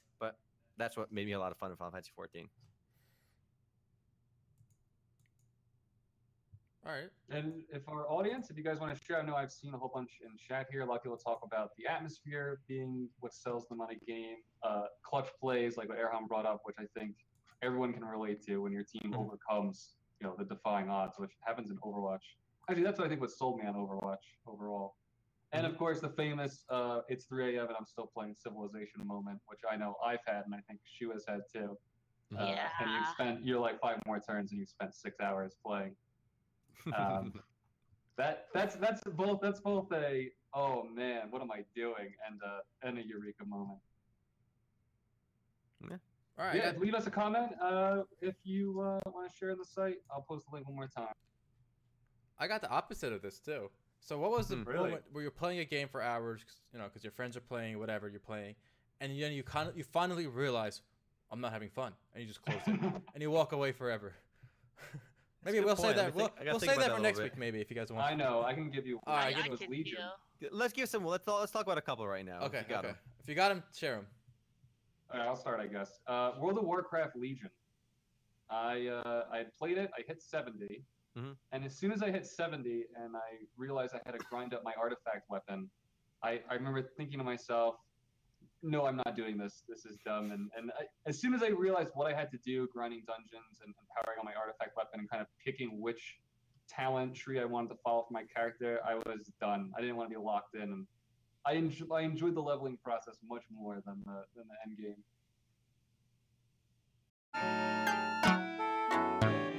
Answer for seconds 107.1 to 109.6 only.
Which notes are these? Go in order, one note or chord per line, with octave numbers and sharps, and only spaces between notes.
A2 F#3 D#4 A5 F6
G4 G#4 G6
F#3 A3 D#4 E4 F#5
A4
F#2 G#3 B3 E4 F#4
A2 D3 E3 G4 C#5